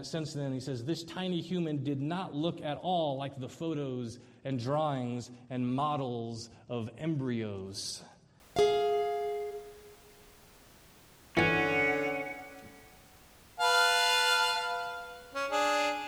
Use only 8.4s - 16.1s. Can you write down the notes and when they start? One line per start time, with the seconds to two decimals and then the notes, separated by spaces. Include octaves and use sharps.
8.56 G#4 F5
11.37 D3 E3 C#4 F#5 G#5
13.60 B4 F5 A5
15.35 C#4
15.51 D4 G#4